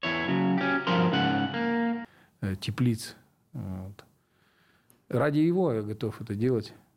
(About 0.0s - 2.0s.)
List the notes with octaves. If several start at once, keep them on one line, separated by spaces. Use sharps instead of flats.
E2 E4 C#5
C#3 F#3
C#4 G4
G2 B2 F3 A#4 A#5 C6
G#2 C#3 G#3 F#5
A#3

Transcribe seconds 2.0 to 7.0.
э, теплиц. Вот. Ради его я готов это делать.